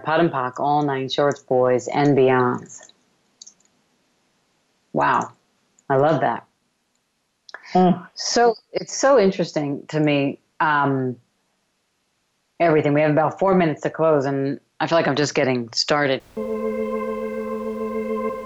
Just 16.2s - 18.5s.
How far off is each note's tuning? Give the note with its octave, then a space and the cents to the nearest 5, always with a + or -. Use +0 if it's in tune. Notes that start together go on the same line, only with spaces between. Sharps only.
A3 +0 C5 +0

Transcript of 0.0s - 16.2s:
POD and POC, all nine shorts, boys, and beyonds. Wow, I love that. Mm. So it's so interesting to me um, everything. We have about four minutes to close, and I feel like I'm just getting started